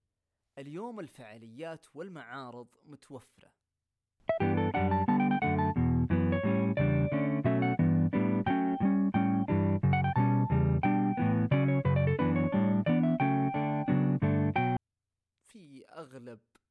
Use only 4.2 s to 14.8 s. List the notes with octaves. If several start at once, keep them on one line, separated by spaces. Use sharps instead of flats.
E5
G2 E3 B3 D4 G4
A4
F#2 E3 G3 D4 F#5
A5
D3 G3 B3 A5
G5
G5
F#2 D3 A3 F#5
A5
E2 B2
F#2 E3 B3
C#5
A2 G3 C#4
E2 C#3 G3 D4 D5
D3 A3 C#4
B2 F#3 A3 C#4 E5
F#5
G2 E3 B3 D4
A2 G3 B3 D4
A2 F#3 A3 C#4 G5
A2 G3 C#4
A2 G3 C#4 G5
G2 E3 G3 D4
F#2 C#3
F#5
G5
B2 G3 C#4 A5
E2 C#3 G3
B2 G3 D4 G5
A2 E3 B3
C#3 F#3 C#4 D5
C#5
F#2 C#3 B4
D5
A4
F#2 E3 B3 D4 B4
C#5
A2 G3 D4
A2 E3 B3 D4 D5
E5
C#3 F#3 A3 C#4 G5
D3 A3 D4
C#3 F#3 B3 D4
G2 D3 A3 D4
B2 F#3 G5